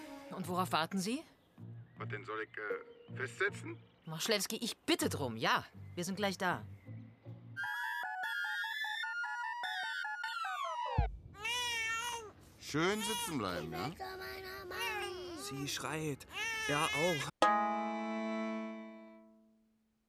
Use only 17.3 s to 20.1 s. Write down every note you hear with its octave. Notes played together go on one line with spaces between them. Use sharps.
G#3 A3 E4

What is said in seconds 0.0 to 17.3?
Und worauf warten Sie? Was denn soll ich äh, festsetzen? Maschlewski, ich bitte drum, ja. Wir sind gleich da. Schön sitzen bleiben, ja? Sie schreit. Er auch.